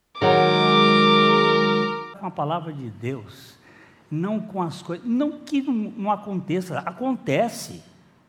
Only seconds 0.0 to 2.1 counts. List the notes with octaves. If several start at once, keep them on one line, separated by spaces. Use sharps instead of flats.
D#3 F#3 G#3 A#4 D6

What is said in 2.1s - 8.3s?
com a palavra de Deus, não com as coisas. Não que não aconteça, acontece.